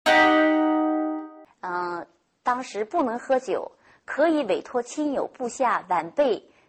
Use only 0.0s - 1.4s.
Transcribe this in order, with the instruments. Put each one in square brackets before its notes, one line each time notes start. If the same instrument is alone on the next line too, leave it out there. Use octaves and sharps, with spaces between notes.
[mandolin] D#4 G4 F#5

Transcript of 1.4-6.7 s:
嗯，当时不能喝酒，可以委托亲友、部下、晚辈